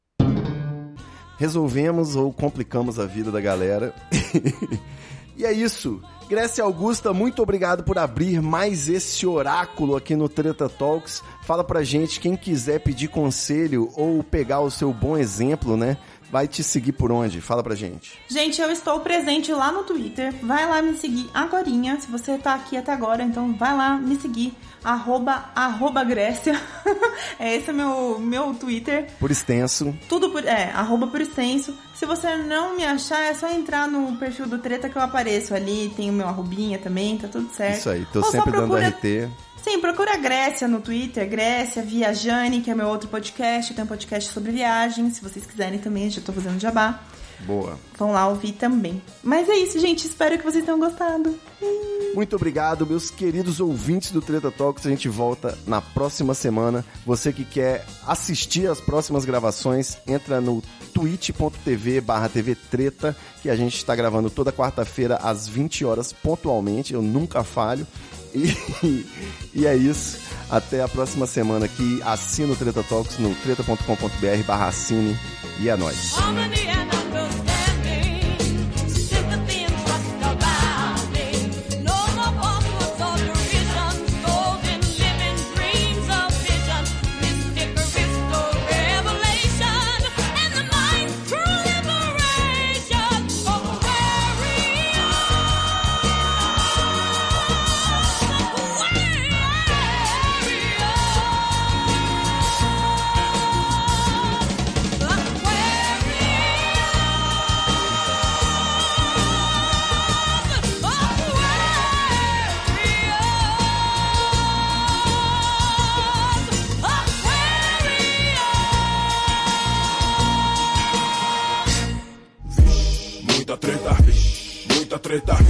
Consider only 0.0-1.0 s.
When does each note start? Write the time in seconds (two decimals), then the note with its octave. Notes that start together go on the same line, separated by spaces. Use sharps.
0.19 C3
0.28 G#3
0.36 D#3
0.45 D3